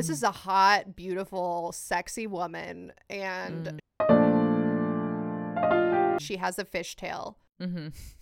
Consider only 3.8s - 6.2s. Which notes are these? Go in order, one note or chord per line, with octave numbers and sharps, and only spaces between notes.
D#5
A#2 F3 A3 D4 D5
F5
D#5
F4 F5
G4 G5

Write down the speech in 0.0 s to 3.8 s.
this is a hot, beautiful, sexy woman and Mm.